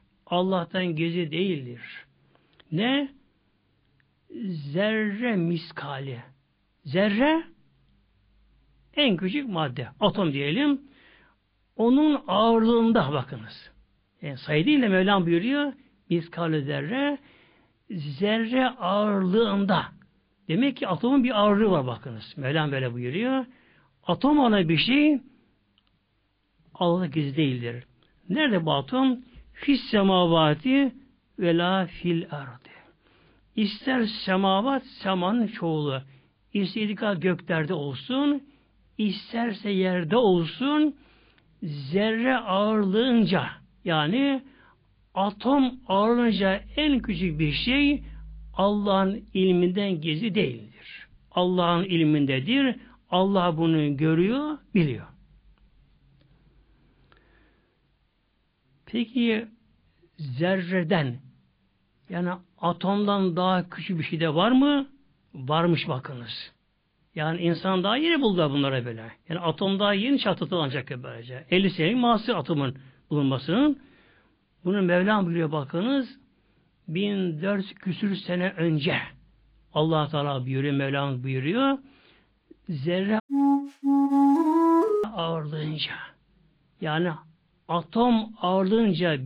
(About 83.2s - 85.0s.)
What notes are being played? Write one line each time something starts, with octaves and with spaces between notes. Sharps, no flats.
C#4
C#4
C#4
E4
D#4
E4
A4
G#4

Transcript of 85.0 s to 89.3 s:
ağırlığınca yani atom ağırlığınca